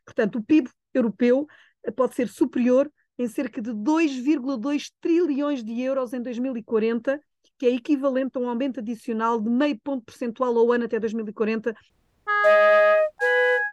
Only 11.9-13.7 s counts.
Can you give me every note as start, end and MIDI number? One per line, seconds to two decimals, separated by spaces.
12.28 12.96 68
12.44 13.04 75
13.21 13.56 71
13.21 13.68 80